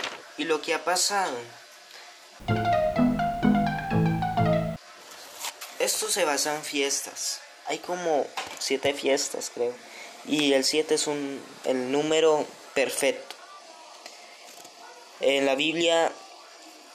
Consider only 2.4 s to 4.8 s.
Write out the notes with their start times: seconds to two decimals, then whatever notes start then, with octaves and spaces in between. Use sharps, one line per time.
2.48 A2 F3 A3 F5
2.56 F#5
2.65 F5
2.73 D#5
2.96 D#3 G#3 B3 E5
3.19 F5
3.43 D#3 G#3 B3 F#5
3.55 F5
3.66 G5
3.79 G5
3.91 A2 E3 A3 G#5
4.06 G5
4.22 F#5
4.37 A2 E3 A3 F5
4.45 D#5
4.53 E5